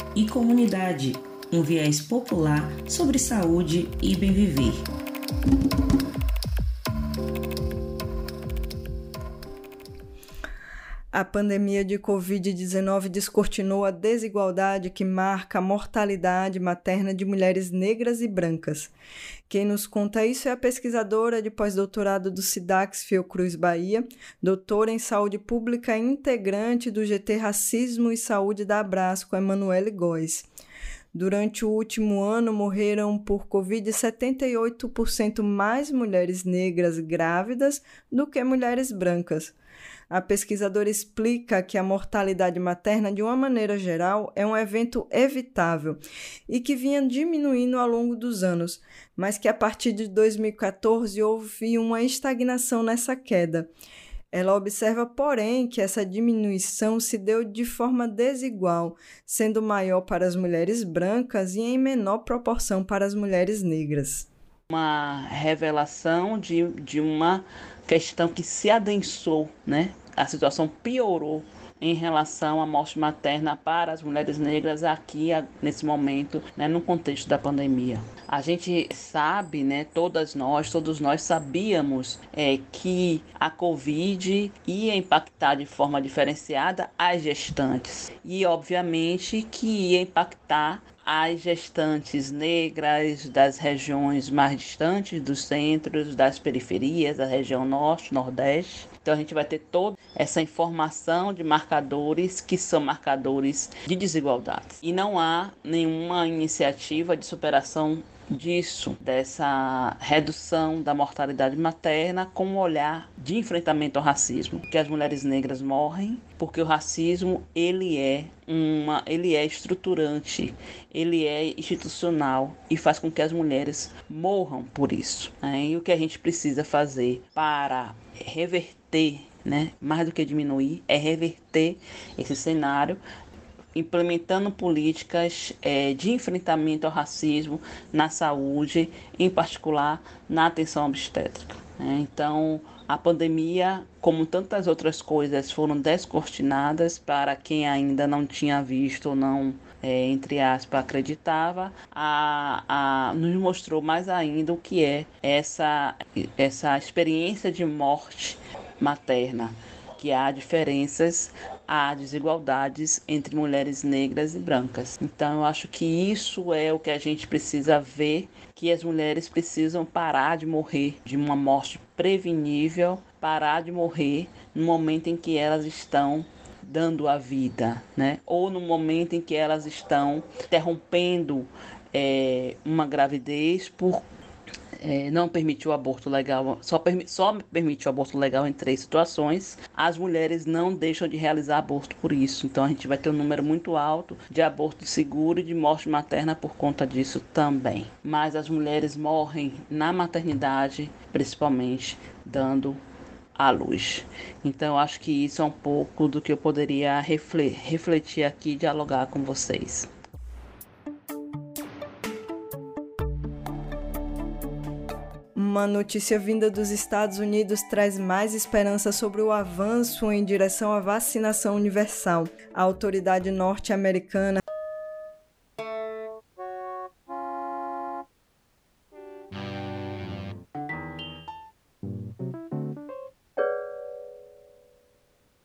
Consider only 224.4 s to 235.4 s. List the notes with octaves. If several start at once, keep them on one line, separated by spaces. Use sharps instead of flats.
D#5
A3
F#4 C#5
C#4 F4
D4 F#4 G4
G2 B2 D4 F#4 G5
F2 A#2
D3 F#5
E2 D#3 B6
F7 G7
A5
G2 A#2
C3 F#3 F#4
E4
D3 A3 C4 F#4
D4
C5 C#5
G#4 B4 C#5 D5 F#5 G5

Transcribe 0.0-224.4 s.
e comunidade, um viés popular sobre saúde e bem viver. A pandemia de Covid-19 descortinou a desigualdade que marca a mortalidade materna de mulheres negras e brancas. Quem nos conta isso é a pesquisadora de pós-doutorado do SIDAX Fiocruz Bahia, doutora em saúde pública e integrante do GT Racismo e Saúde da Abrasco, Emanuele Góes. Durante o último ano, morreram por Covid 78% mais mulheres negras grávidas do que mulheres brancas. A pesquisadora explica que a mortalidade materna, de uma maneira geral, é um evento evitável e que vinha diminuindo ao longo dos anos, mas que a partir de 2014 houve uma estagnação nessa queda. Ela observa, porém, que essa diminuição se deu de forma desigual, sendo maior para as mulheres brancas e em menor proporção para as mulheres negras. Uma revelação de, de uma questão que se adensou, né? A situação piorou em relação à morte materna para as mulheres negras aqui nesse momento, né, no contexto da pandemia. A gente sabe, né, todas nós, todos nós sabíamos é, que a Covid ia impactar de forma diferenciada as gestantes e, obviamente, que ia impactar as gestantes negras das regiões mais distantes dos centros, das periferias, da região norte, nordeste. Então a gente vai ter toda essa informação de marcadores que são marcadores de desigualdades. E não há nenhuma iniciativa de superação disso, dessa redução da mortalidade materna com um olhar de enfrentamento ao racismo, que as mulheres negras morrem porque o racismo ele é uma, ele é estruturante, ele é institucional e faz com que as mulheres morram por isso. Né? E o que a gente precisa fazer para reverter né, mais do que diminuir, é reverter esse cenário implementando políticas é, de enfrentamento ao racismo na saúde, em particular na atenção obstétrica. Né? Então, a pandemia, como tantas outras coisas, foram descortinadas para quem ainda não tinha visto ou não, é, entre aspas, acreditava, a, a, nos mostrou mais ainda o que é essa, essa experiência de morte materna que há diferenças, há desigualdades entre mulheres negras e brancas. Então, eu acho que isso é o que a gente precisa ver, que as mulheres precisam parar de morrer de uma morte prevenível, parar de morrer no momento em que elas estão dando a vida, né? Ou no momento em que elas estão interrompendo é, uma gravidez por é, não permitiu o aborto legal, só, permi só permite o aborto legal em três situações. As mulheres não deixam de realizar aborto por isso. Então a gente vai ter um número muito alto de aborto seguro e de morte materna por conta disso também. Mas as mulheres morrem na maternidade, principalmente dando à luz. Então, acho que isso é um pouco do que eu poderia refletir aqui e dialogar com vocês. Uma notícia vinda dos Estados Unidos traz mais esperança sobre o avanço em direção à vacinação universal. A autoridade norte-americana